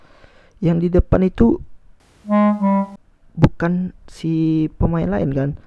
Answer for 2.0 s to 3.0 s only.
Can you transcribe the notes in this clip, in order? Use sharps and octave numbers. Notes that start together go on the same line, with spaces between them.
G#3
G3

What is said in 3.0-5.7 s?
bukan si pemain lain kan